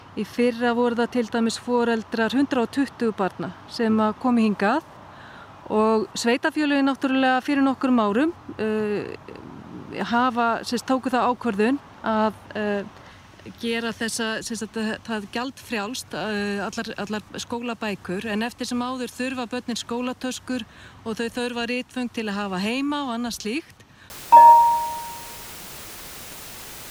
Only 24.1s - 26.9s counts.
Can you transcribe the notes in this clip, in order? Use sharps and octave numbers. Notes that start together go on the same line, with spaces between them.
D#5 A#5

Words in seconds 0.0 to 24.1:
Í fyrra voru það til dæmis foreldrar 120 barna sem komi hingað og sveitafjöluði náttúrulega fyrir nokkur árum uh, hafa, sérst, tóku það ákvörðun að uh, gera þessa, sérst, það gæld frjálst uh, allar, allar skólabækur. En eftir sem áður þurfa börnin skólatöskur og þau þurfa rítfung til að hafa heima og annað slíkt